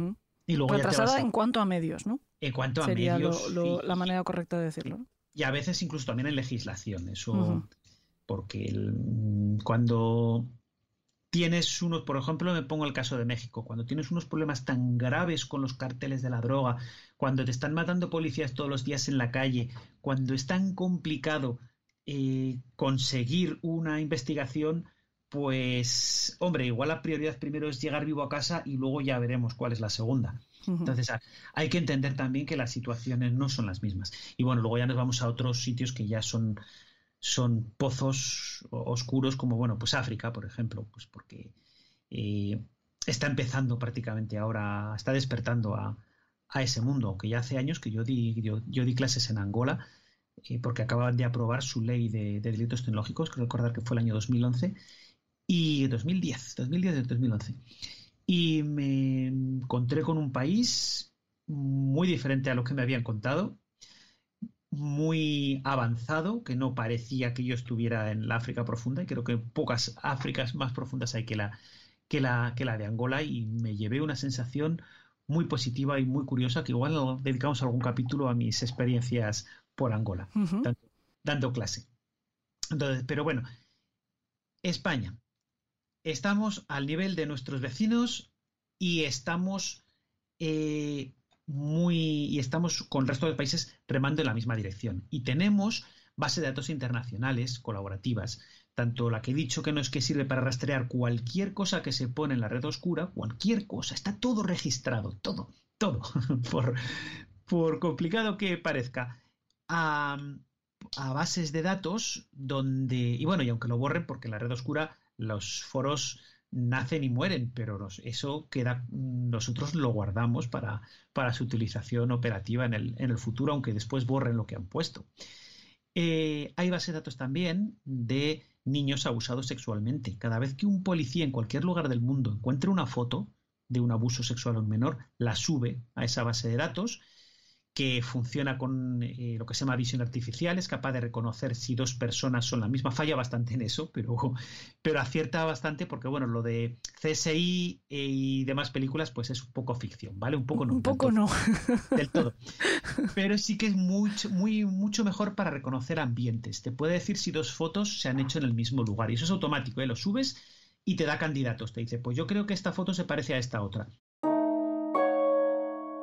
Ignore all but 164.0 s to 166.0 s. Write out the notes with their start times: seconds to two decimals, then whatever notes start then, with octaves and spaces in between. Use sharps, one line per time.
164.23 A3 D#4
164.95 C#5 F5 F#5 C#6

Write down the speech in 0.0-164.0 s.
Y luego Retrasada a- en cuanto a medios, ¿no? en cuanto a Sería medios lo- y- la manera correcta de decirlo. y a veces incluso también en legislación. Eso, Ujú. porque el- cuando tienes unos, por ejemplo, me pongo el caso de México, cuando tienes unos problemas tan graves con los carteles de la droga, cuando te están matando policías todos los días en la calle, cuando es tan complicado eh, conseguir una investigación, pues, hombre, igual la prioridad primero es llegar vivo a casa y luego ya veremos cuál es la segunda. Entonces hay que entender también que las situaciones no son las mismas. Y bueno, luego ya nos vamos a otros sitios que ya son, son pozos oscuros, como bueno, pues África, por ejemplo, pues porque eh, está empezando prácticamente ahora, está despertando a, a ese mundo, aunque ya hace años que yo di, yo, yo di clases en Angola, eh, porque acababan de aprobar su ley de, de delitos tecnológicos, creo recordar que fue el año 2011, y 2010, 2010 2011 y me encontré con un país muy diferente a lo que me habían contado, muy avanzado, que no parecía que yo estuviera en la África profunda, y creo que pocas Áfricas más profundas hay que la, que la, que la de Angola, y me llevé una sensación muy positiva y muy curiosa, que igual dedicamos algún capítulo a mis experiencias por Angola, dando, dando clase. Entonces, pero bueno, España. Estamos al nivel de nuestros vecinos y estamos eh, muy y estamos con el resto de países remando en la misma dirección. Y tenemos base de datos internacionales colaborativas, tanto la que he dicho que no es que sirve para rastrear cualquier cosa que se pone en la red oscura, cualquier cosa, está todo registrado, todo, todo, por, por complicado que parezca, a, a bases de datos donde, y bueno, y aunque lo borren, porque la red oscura los foros nacen y mueren, pero eso queda, nosotros lo guardamos para, para su utilización operativa en el, en el futuro, aunque después borren lo que han puesto. Eh, hay bases de datos también de niños abusados sexualmente. Cada vez que un policía en cualquier lugar del mundo encuentre una foto de un abuso sexual a un menor, la sube a esa base de datos que funciona con eh, lo que se llama visión artificial, es capaz de reconocer si dos personas son la misma, falla bastante en eso, pero, pero acierta bastante porque, bueno, lo de CSI y demás películas, pues es un poco ficción, ¿vale? Un poco no. Un poco tanto no. del todo. Pero sí que es mucho, muy, mucho mejor para reconocer ambientes. Te puede decir si dos fotos se han hecho en el mismo lugar. Y eso es automático, ¿eh? Lo subes y te da candidatos. Te dice, pues yo creo que esta foto se parece a esta otra.